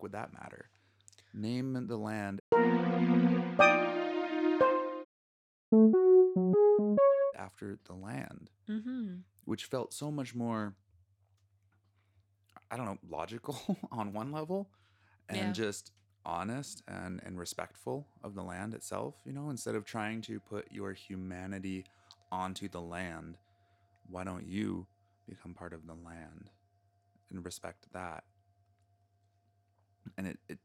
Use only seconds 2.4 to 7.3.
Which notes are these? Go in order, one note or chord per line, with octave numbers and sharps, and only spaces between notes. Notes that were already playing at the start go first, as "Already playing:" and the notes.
F3 A#3 B3 A#4
D#4 F4 D5 G5 D#6
C5
A3
F#4
F#3
G#4
G#3
C#5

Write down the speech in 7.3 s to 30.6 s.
after the land, Mm-hmm. which felt so much more I don't know, logical on one level and Yeah. just honest and, and respectful of the land itself, you know, instead of trying to put your humanity onto the land, why don't you become part of the land and respect that? And it, it